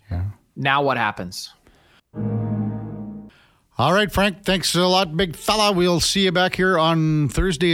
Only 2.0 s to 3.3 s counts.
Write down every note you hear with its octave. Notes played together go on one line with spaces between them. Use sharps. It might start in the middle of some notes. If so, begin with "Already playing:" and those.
A1 A2 D#3 G#3 A#3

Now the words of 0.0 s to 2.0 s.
Yeah. Now what happens?